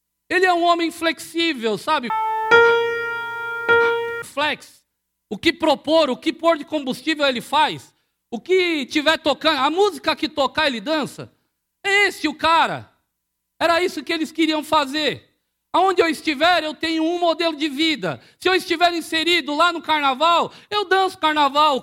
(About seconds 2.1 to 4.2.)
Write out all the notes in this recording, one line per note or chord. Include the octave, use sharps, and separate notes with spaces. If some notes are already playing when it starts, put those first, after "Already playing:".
Already playing: A4
A#4
A#4